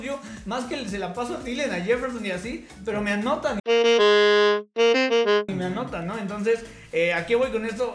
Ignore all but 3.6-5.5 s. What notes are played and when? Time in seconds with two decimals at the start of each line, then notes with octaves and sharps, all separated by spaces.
3.68 A#3
3.84 A#3
3.99 G#3
4.78 A#3
4.94 C4
5.10 A#3
5.26 G#3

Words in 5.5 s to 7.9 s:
y me anotan, ¿no? Entonces, eh, ¿a qué voy con esto?